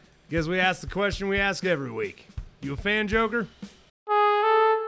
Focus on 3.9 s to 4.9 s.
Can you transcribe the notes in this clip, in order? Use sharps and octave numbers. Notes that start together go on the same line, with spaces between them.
G#4
A4